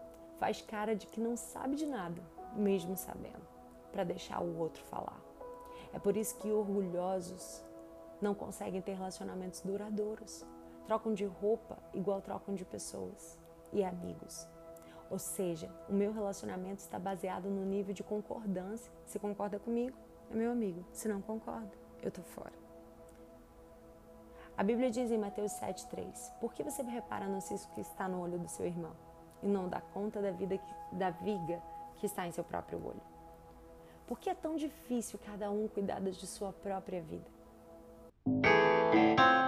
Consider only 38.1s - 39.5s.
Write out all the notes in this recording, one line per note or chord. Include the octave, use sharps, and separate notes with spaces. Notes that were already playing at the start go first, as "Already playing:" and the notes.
G#1
E3 A3 G4 G#4 C#7
A2 D3 E4
C4 F4 C#5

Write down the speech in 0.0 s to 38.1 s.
faz cara de que não sabe de nada, mesmo sabendo, para deixar o outro falar. É por isso que orgulhosos não conseguem ter relacionamentos duradouros. Trocam de roupa igual trocam de pessoas e amigos. Ou seja, o meu relacionamento está baseado no nível de concordância. Se concorda comigo, meu amigo. Se não concorda, eu tô fora. A Bíblia diz em Mateus 7,3: Por que você repara no cisco que está no olho do seu irmão e não dá conta da, vida que, da viga que está em seu próprio olho? Por que é tão difícil cada um cuidar de sua própria vida?